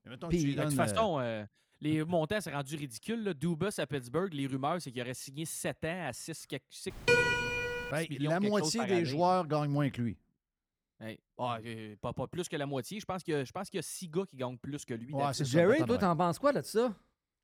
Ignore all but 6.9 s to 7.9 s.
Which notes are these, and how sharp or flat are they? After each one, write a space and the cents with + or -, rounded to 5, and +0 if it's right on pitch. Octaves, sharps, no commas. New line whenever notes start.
B4 -30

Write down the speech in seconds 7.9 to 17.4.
ben, millions la moitié des année. joueurs gagnent moins que lui. Hey, ah, euh, pas, pas plus que la moitié. Je pense qu'il y a- je pense qu'il y a 6 gars qui gagnent plus que lui. Ouais, Jerry, toi, t'en penses quoi de ça?